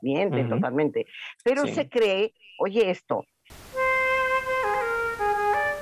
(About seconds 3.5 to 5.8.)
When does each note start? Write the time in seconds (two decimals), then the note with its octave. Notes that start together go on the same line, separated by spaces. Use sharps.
3.74 C5
4.45 C5
4.63 G#4
4.74 C5
4.81 A#4
5.19 G#4
5.36 G#4
5.54 D5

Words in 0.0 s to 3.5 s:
Miente totalmente. Pero se cree, oye esto,